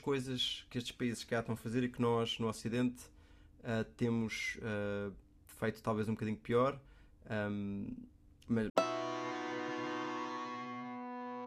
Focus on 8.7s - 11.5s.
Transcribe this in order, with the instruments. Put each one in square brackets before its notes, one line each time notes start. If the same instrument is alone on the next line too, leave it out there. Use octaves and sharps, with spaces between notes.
[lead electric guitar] B3 F#4 [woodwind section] D#4 F4 [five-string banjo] E5